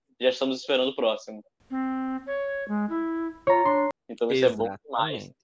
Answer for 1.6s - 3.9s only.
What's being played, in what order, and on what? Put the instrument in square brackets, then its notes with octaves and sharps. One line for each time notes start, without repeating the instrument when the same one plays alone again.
[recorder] C4
C#5
G#3
E4
[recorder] F4 [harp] C#5 A#5
[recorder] D4 [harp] C6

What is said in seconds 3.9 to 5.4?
Então isso Exatamente. é bom demais.